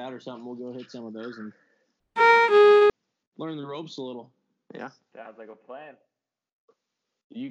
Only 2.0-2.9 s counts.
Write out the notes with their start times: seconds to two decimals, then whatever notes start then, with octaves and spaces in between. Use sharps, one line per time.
2.18 A#4
2.51 G#4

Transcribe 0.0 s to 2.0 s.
out or something. We'll go hit some of those and